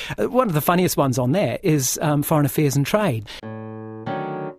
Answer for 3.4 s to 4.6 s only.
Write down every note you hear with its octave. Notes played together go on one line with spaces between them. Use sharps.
A2
D3 D#3 F#3 A3 C#4 D#4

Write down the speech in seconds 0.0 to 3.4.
Uh, one of the funniest ones on there is um, foreign affairs and trade.